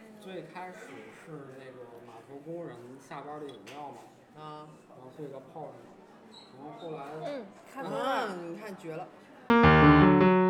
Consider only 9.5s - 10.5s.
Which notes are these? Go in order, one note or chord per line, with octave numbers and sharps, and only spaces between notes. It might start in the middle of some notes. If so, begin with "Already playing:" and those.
Already playing: A#3
D#2
D3
F#3
F#3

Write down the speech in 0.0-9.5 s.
最开始是那个码头工人下班的饮料嘛，啊然后所以叫泡着嘛，然后后来嗯，开封了。啊！你看绝了。